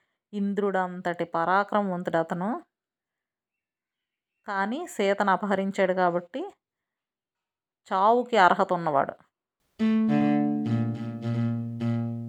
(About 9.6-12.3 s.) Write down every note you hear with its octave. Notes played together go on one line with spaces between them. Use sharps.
A3
D3
A#2
A#2
A#2
A#2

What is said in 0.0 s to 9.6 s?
ఇంద్రుడు అంతటి పరాక్రమవంతుడు అతను. కానీ సీతను అపహరించాడు కాబట్టి చావుకి అర్హత ఉన్నవాడు.